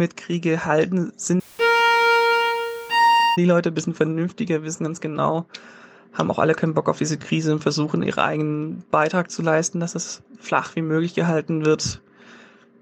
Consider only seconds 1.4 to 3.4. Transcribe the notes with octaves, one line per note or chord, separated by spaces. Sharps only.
A#4
A#5